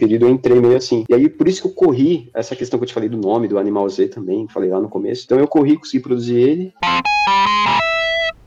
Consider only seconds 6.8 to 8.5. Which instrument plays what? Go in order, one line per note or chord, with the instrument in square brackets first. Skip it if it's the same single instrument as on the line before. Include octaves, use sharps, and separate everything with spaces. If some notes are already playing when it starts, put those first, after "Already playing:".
[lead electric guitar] F3 C4
G#5
G3
G#3
A#2 G3
E5